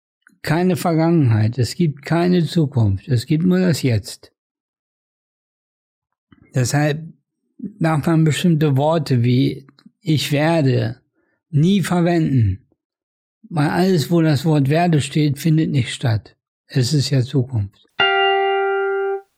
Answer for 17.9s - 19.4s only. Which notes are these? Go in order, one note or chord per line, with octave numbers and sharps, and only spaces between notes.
G4 F5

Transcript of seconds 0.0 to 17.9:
keine Vergangenheit, es gibt keine Zukunft, es gibt nur das Jetzt. Deshalb darf man bestimmte Worte wie ich werde nie verwenden. Weil alles, wo das Wort werde steht, findet nicht statt. Es ist ja Zukunft.